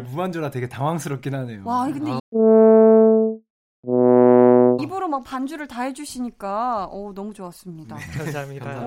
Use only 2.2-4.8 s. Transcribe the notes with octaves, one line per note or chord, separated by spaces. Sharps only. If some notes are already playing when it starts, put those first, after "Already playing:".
A3
B2